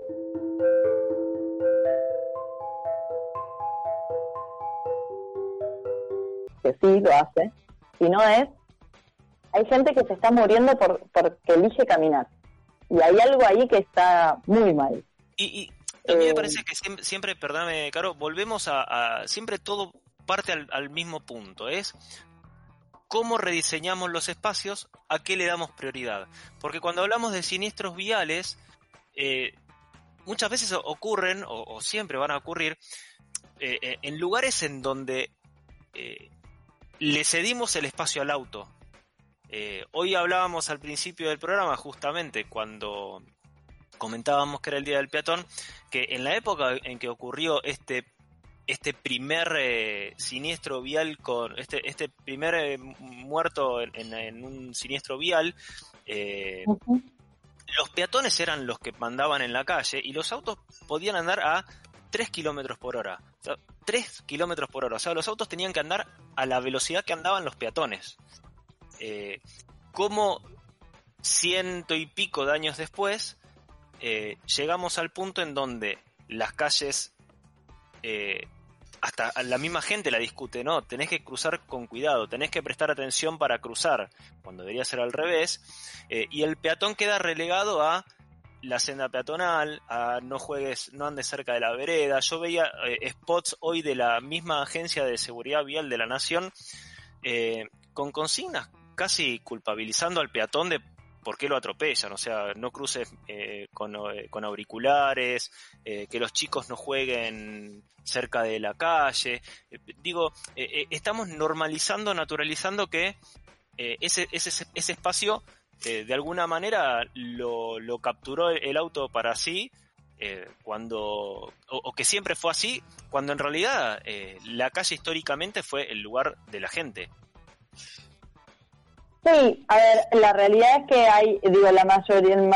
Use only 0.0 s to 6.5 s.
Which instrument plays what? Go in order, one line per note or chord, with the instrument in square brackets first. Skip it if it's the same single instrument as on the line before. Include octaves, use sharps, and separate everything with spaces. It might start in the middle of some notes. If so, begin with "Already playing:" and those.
Already playing: [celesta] A4 C5
E4
E4
C5
A4
E4
E4
C5
E5
B4
C6
G#5
E5
B4
C6
G#5
E5
B4
C6
G#5
B4
G4
G4
D#5
B4
G4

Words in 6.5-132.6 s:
que sí lo hace, sino es, hay gente que se está muriendo por, porque elige caminar. Y hay algo ahí que está muy mal. Y, a mí me eh, parece que siempre, perdóname, Caro, volvemos a, a siempre todo parte al, mismo punto, es cómo rediseñamos los espacios, a qué le damos prioridad. Porque cuando hablamos de siniestros viales, eh, muchas veces ocurren, o, siempre van a ocurrir, eh, eh, en lugares en donde le cedimos el espacio al auto. hoy hablábamos al principio del programa, justamente cuando comentábamos que era el Día del Peatón, que en la época en que ocurrió este este primer eh, siniestro vial con este este primer eh, muerto en, un siniestro vial eh, los peatones eran los que mandaban en la calle y los autos podían andar a 3 kilómetros por hora. 3 kilómetros por hora. O sea los autos tenían que andar a la velocidad que andaban los peatones. Como ciento y pico de años después llegamos al punto en donde las calles eh, hasta la misma gente la discute, ¿no? Tenés que cruzar con cuidado, tenés que prestar atención para cruzar, cuando debería ser al revés, eh, y el peatón queda relegado a la senda peatonal, a no juegues, no andes cerca de la vereda. Yo veía eh, spots hoy de la misma agencia de seguridad vial de la nación eh, con consignas casi culpabilizando al peatón de por qué lo atropellan, o sea, no cruces eh, con, eh, con, auriculares, eh, que los chicos no jueguen cerca de la calle. digo, estamos normalizando, naturalizando que ese, ese, ese espacio de alguna manera lo, lo capturó el, auto para sí, cuando, o, o, que siempre fue así, cuando en realidad la calle históricamente fue el lugar de la gente. Sí, a ver, la realidad es que hay, digo, la mayoría,